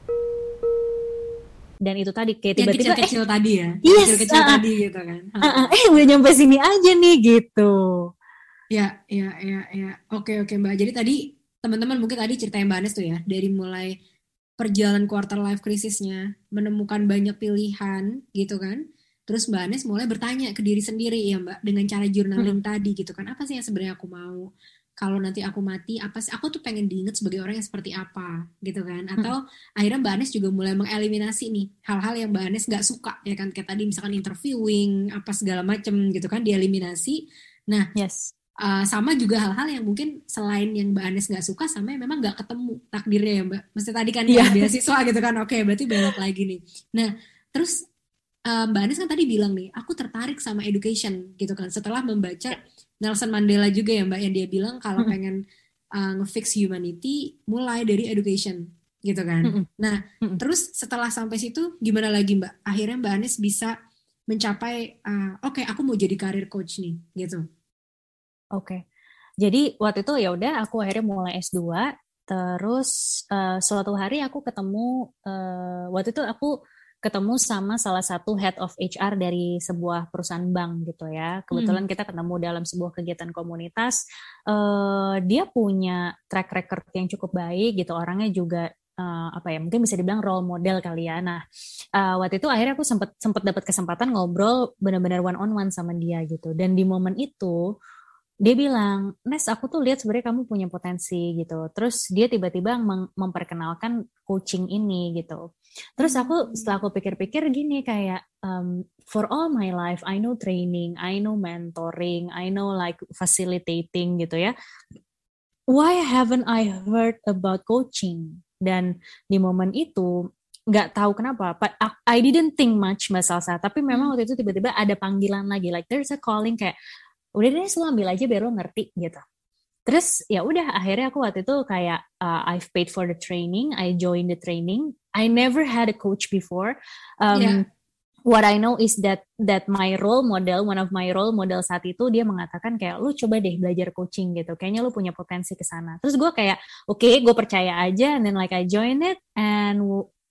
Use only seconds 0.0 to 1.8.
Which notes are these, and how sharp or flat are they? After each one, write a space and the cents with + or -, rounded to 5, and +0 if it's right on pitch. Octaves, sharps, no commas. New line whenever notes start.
A#4 +25
A#4 +0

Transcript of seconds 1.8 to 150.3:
Dan itu tadi kayak tiba-tiba kecil-kecil eh, tadi ya? Yes, kecil-kecil uh, tadi gitu kan? Uh, uh, eh udah nyampe sini aja nih gitu. Ya ya ya ya. Oke oke mbak. Jadi tadi teman-teman mungkin tadi ceritain mbak Anes tuh ya dari mulai perjalanan quarter life krisisnya menemukan banyak pilihan gitu kan Terus Mbak Anes mulai bertanya ke diri sendiri ya Mbak dengan cara journaling hmm. tadi gitu kan apa sih yang sebenarnya aku mau kalau nanti aku mati apa sih aku tuh pengen diinget sebagai orang yang seperti apa gitu kan atau hmm. akhirnya Mbak Anes juga mulai mengeliminasi nih hal-hal yang Mbak Anes nggak suka ya kan kayak tadi misalkan interviewing apa segala macem gitu kan dieliminasi nah yes Uh, sama juga hal-hal yang mungkin selain yang Mbak Anes nggak suka sama yang memang nggak ketemu takdirnya ya Mbak. Mesti tadi kan yeah. ya beasiswa gitu kan. Oke, berarti banyak lagi nih. Nah, terus uh, Mbak Anies kan tadi bilang nih, aku tertarik sama education gitu kan. Setelah membaca Nelson Mandela juga ya Mbak, yang dia bilang kalau hmm. pengen uh, ngefix humanity, mulai dari education gitu kan. Hmm. Nah, hmm. terus setelah sampai situ gimana lagi Mbak? Akhirnya Mbak Anies bisa mencapai, uh, oke okay, aku mau jadi karir coach nih gitu. Oke. Okay. Jadi waktu itu ya udah aku akhirnya mulai S2 Terus uh, suatu hari aku ketemu uh, waktu itu aku ketemu sama salah satu head of HR dari sebuah perusahaan bank gitu ya. Kebetulan hmm. kita ketemu dalam sebuah kegiatan komunitas. Uh, dia punya track record yang cukup baik gitu. Orangnya juga uh, apa ya mungkin bisa dibilang role model kali ya. Nah uh, waktu itu akhirnya aku sempat sempat dapat kesempatan ngobrol benar-benar one on one sama dia gitu. Dan di momen itu dia bilang, Nes aku tuh lihat sebenarnya kamu punya potensi gitu. Terus dia tiba-tiba memperkenalkan coaching ini gitu. Terus aku hmm. setelah aku pikir-pikir gini kayak um, for all my life I know training, I know mentoring, I know like facilitating gitu ya. Why haven't I heard about coaching? Dan di momen itu nggak tahu kenapa, but I didn't think much Mbak Salsa. Tapi memang hmm. waktu itu tiba-tiba ada panggilan lagi, like there's a calling kayak udah deh lu ambil aja biar lo ngerti gitu. Terus ya udah akhirnya aku waktu itu kayak uh, I've paid for the training I joined the training. I never had a coach before. Um, yeah. what I know is that that my role model one of my role model saat itu dia mengatakan kayak lu coba deh belajar coaching gitu. Kayaknya lu punya potensi ke sana. Terus gue kayak oke okay, gue percaya aja and then like I join it and